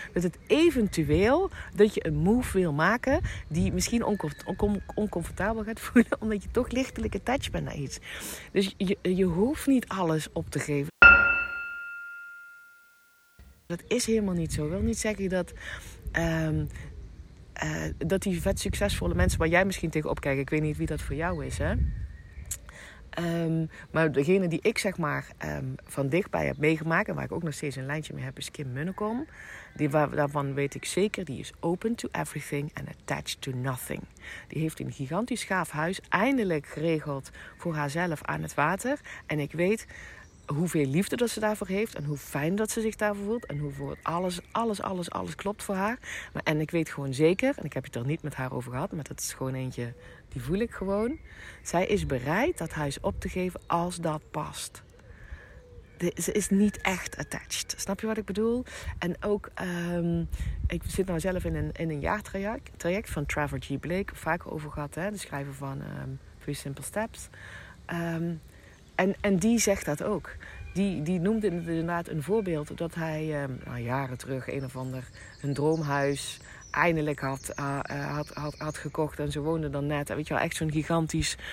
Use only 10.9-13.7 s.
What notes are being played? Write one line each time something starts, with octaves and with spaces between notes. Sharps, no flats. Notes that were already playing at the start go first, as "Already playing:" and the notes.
F6 E7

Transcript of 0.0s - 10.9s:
dat het eventueel dat je een move wil maken die misschien oncomfortabel gaat voelen. Omdat je toch lichtelijk attached bent naar iets. Dus je, je hoeft niet alles op te geven.